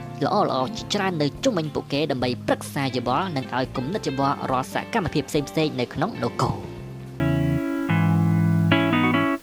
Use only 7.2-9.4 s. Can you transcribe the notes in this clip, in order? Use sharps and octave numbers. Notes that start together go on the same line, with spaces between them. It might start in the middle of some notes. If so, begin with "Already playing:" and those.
Already playing: E2 C#3 C#4 E4
G#2 E3
C#4 E4
B3 D#4
F#4
C#4 E4